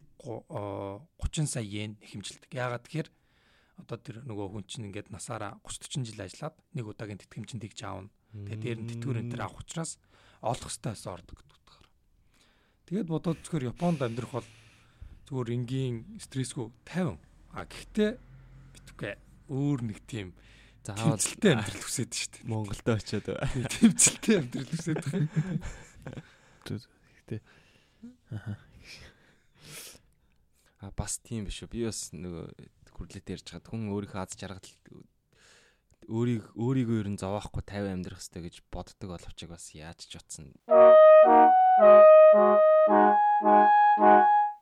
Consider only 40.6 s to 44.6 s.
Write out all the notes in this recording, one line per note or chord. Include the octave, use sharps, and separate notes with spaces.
A#3 F#4 D#5
A#3 D#4 F#4 F#5
G#3 F#4 D#5
G#3 F#4 D#5
G#3 D#4 F#4 G#5
G#3 D#4 F#4 G#5
G#3 D#4 F#4 G#5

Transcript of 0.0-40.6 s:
30 сая йен хэмжилдэг. Яагаад тэгэхээр одоо тэр нөгөө хүн чинь ингээд насаараа 30 40 жил ажиллаад нэг удаагийн тэтгэмжинд тэгж аавна. Тэгээд дээр нь тэтгэврэн дээр авах учраас олох хэвээр ордог гэдэг. Тэгээд бодоод зөвхөр Японд амьдрах бол зүгээр энгийн стрессгүй 50. А гэхдээ битүүгээ өөр нэг тийм заавал тэмцэлтэй амьдрал хүсэж шүү дээ. Монголд очиод тэмцэлтэй амьдрал хүсэж байгаа. Гэхдээ а бас тийм биш үү. Би бас нөгөө хүрлээт ярьж чад хүн өөрийнхөө аз жаргал өөрийг өөрийгөө ер нь зовохгүй 50 амьдрах хэрэгтэй гэж боддог боловч бас яаж ч утсан